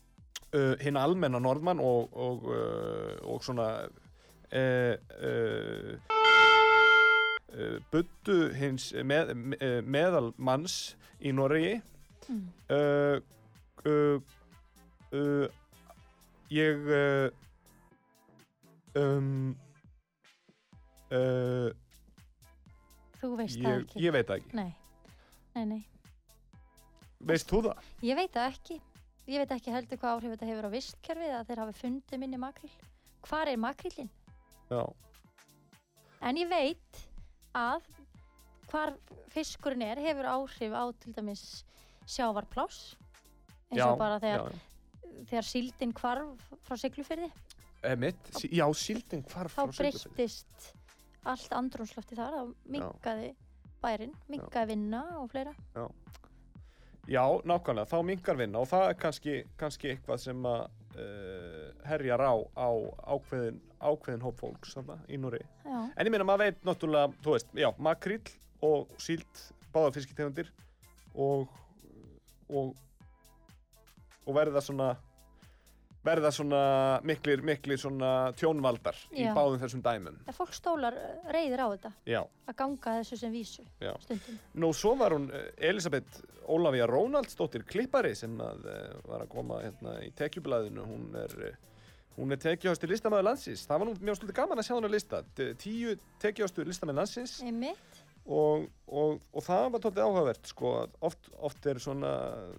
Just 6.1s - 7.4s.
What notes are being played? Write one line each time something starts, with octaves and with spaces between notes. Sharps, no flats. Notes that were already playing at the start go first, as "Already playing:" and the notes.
Already playing: A4
F6 C7 G7